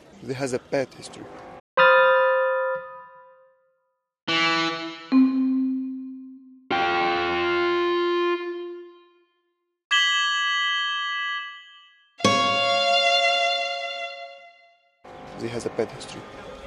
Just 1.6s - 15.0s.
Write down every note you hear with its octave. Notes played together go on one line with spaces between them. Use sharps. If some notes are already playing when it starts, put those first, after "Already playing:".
C5 B5 D#6 F6 A6
E3
C4
F4 G5
D6 G#6 B6 E7 F#7 G7
C#5 F5